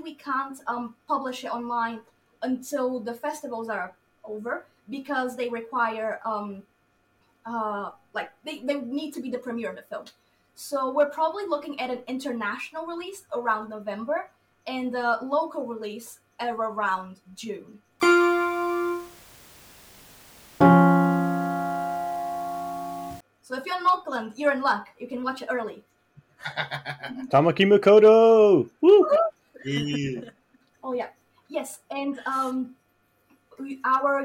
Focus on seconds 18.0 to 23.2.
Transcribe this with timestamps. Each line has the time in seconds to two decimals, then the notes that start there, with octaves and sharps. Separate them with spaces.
18.01 F4 D6
20.60 F3 C#4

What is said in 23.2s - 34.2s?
So if you're in Auckland, you're in luck. You can watch it early. Tamaki Makaurau! Woo! Oh yeah, yes, and um, our